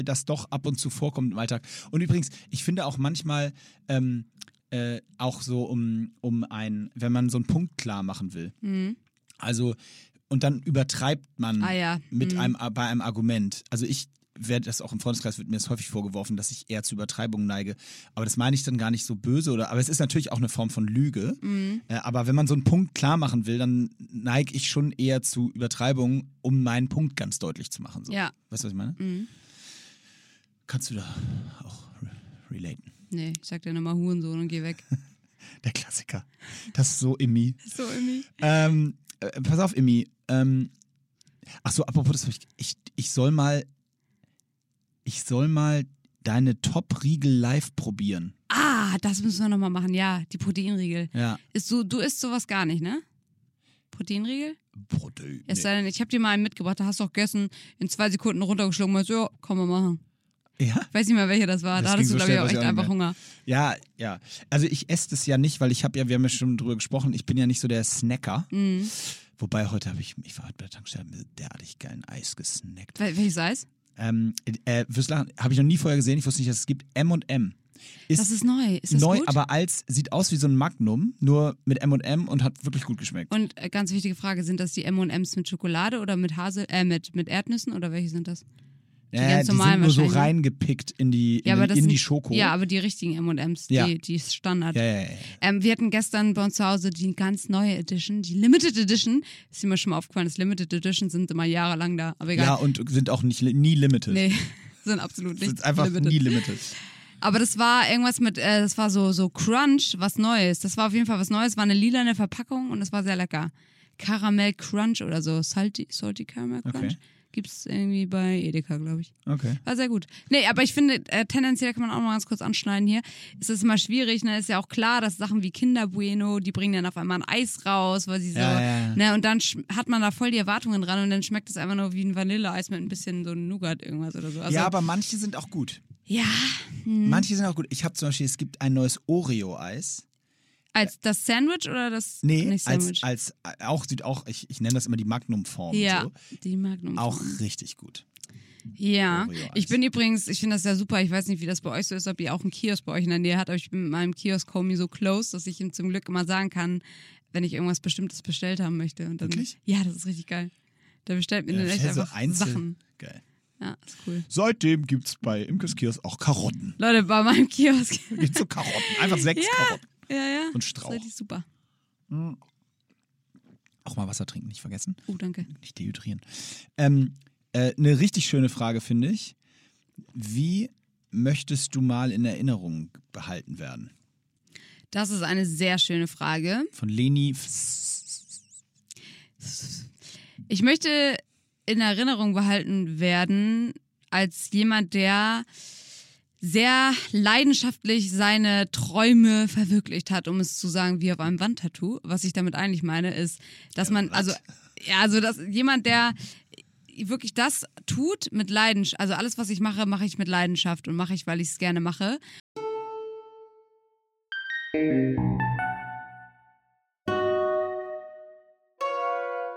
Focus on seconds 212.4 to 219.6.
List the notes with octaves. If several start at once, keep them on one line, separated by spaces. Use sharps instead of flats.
A4
G6
A#6
D#3
C3
B1
A5
F#5
F#4 D#5
F4 B4 C#5 F5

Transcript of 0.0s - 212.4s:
das doch ab und zu vorkommt im Alltag. Und übrigens, ich finde auch manchmal, ähm, äh, auch so um, um ein, wenn man so einen Punkt klar machen will. Also, und dann übertreibt man Ah ja, mit mhm. einem, bei einem Argument. Also ich werde das auch im Freundeskreis wird mir das häufig vorgeworfen, dass ich eher zu Übertreibungen neige. Aber das meine ich dann gar nicht so böse oder. Aber es ist natürlich auch eine Form von Lüge. Mhm. Äh, aber wenn man so einen Punkt klar machen will, dann neige ich schon eher zu Übertreibungen, um meinen Punkt ganz deutlich zu machen. So. Ja. Weißt du, was ich meine? Mhm. Kannst du da auch re relaten? Nee, ich sag dir nochmal Hurensohn und geh weg. Der Klassiker. Das ist so Immi. So irgendwie. Ähm, äh, pass auf, Immi. Ähm, ach so, apropos, ich, ich, ich soll mal, ich soll mal deine Top-Riegel live probieren. Ah, das müssen wir nochmal machen. Ja, die Proteinriegel. Ja. Ist so, du isst sowas gar nicht, ne? Proteinriegel? Protein. Es sei denn, ich habe dir mal einen mitgebracht, da hast du auch gegessen, in zwei Sekunden runtergeschlungen und meinst, ja, kann man machen. Ja? Ich weiß nicht mehr, welcher das war. Das da hattest du, so glaube ich, auch echt einfach mehr. Hunger. Ja, ja. Also ich esse das ja nicht, weil ich habe ja, wir haben ja schon drüber gesprochen, ich bin ja nicht so der Snacker. Mhm. Wobei heute habe ich, ich war heute bei der Tankstelle, mir derartig geilen Eis gesnackt. Wel welches Eis? Ähm, äh, wirst lachen, habe ich noch nie vorher gesehen, ich wusste nicht, dass es gibt M&M. Ist Das ist neu. Ist das neu, gut? aber als sieht aus wie so ein Magnum, nur mit M&M und hat wirklich gut geschmeckt. und äh, ganz wichtige Frage, sind das die M&M's mit Schokolade oder mit Hasel, äh, mit, mit Erdnüssen oder welche sind das? Ja, ganz die sind nur so reingepickt in die, in, Ja, in sind, die Schoko. Ja, aber die richtigen M&M's, die, Ja. die ist Standard. ja. Ähm, wir hatten gestern bei uns zu Hause die ganz neue Edition, die Limited Edition. Ist mir schon mal aufgefallen, das Limited Edition sind immer jahrelang da, aber egal. ja, und sind auch nicht nie limited. nee, sind absolut nicht sind einfach limited. nie limited. Aber das war irgendwas mit, äh, das war so, so Crunch, was Neues. Das war auf jeden Fall was Neues, war eine lilane Verpackung und das war sehr lecker. Caramel Crunch oder so. Salty, Salty Caramel Crunch. Okay. Gibt's irgendwie bei Edeka, glaube ich. Okay. War sehr gut. Nee, aber ich finde, äh, tendenziell kann man auch noch ganz kurz anschneiden hier. Es ist immer schwierig, ne? Ist ja auch klar, dass Sachen wie Kinder Bueno, die bringen dann auf einmal ein Eis raus, weil sie so, Ja, ja, ja. ne? Und dann hat man da voll die Erwartungen dran und dann schmeckt es einfach nur wie ein Vanilleeis mit ein bisschen so Nougat irgendwas oder so. Also, ja, aber manche sind auch gut. ja, Manche sind auch gut. Ich habe zum Beispiel, es gibt ein neues Oreo-Eis. Als das Sandwich oder das Nee, nicht als, als auch, sieht auch ich, ich nenne das immer die Magnum-Form. ja, So. die Magnum. Auch richtig gut. Ja, ich bin übrigens, ich finde das ja super. Ich weiß nicht, wie das bei euch so ist, ob ihr auch einen Kiosk bei euch in der Nähe habt, aber ich bin mit meinem Kiosk Homie so close, dass ich ihm zum Glück immer sagen kann, wenn ich irgendwas Bestimmtes bestellt haben möchte. Und dann, Wirklich? Ja, das ist richtig geil. Der bestellt mir Ja, dann echt einfach Einzel- Sachen. Geil. Ja, ist cool. Seitdem gibt es bei Imkes Kiosk auch Karotten. Leute, bei meinem Kiosk. Gibt so Karotten. Einfach sechs Ja. Karotten. Ja, ja. Und Das Strauch. ist richtig super. Auch mal Wasser trinken, nicht vergessen. Oh, danke. Nicht dehydrieren. Ähm, äh, eine richtig schöne Frage, finde ich. Wie möchtest du mal in Erinnerung behalten werden? Das ist eine sehr schöne Frage. Von Leni. Ich möchte in Erinnerung behalten werden als jemand, der sehr leidenschaftlich seine Träume verwirklicht hat, um es zu sagen, wie auf einem Wandtattoo. Was ich damit eigentlich meine, ist, dass man, also, ja, also, dass jemand, der wirklich das tut mit Leidenschaft, also alles, was ich mache, mache ich mit Leidenschaft und mache ich, weil ich es gerne mache.